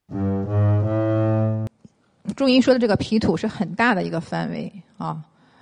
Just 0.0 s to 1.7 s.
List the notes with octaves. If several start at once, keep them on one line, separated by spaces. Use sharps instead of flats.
G2
G#2
A2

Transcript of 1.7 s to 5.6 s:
中医说的这个脾土是很大的一个范围啊，